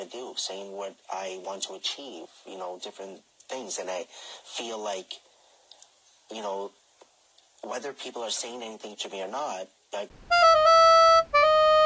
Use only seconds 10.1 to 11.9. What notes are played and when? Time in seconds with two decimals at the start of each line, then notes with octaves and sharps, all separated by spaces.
10.31 F5
10.42 E5
10.54 D#5
10.65 E5
11.34 D5
11.43 D#5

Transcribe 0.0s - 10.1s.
to do, saying what I want to achieve, you know, different things. And I feel like, you know, whether people are saying anything to me or not, by